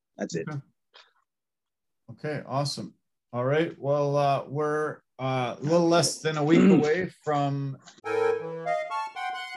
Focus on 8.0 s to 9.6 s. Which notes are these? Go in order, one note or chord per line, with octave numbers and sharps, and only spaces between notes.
A2 A4 A#4 G5 G#5
E3
D#5 F5
A5 C#6 F6
F#5 G5 C6
F#5 C6 F#6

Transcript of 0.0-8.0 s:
That's it. Okay. Okay, awesome. All right. Well, uh, we're uh, a little less than a week away from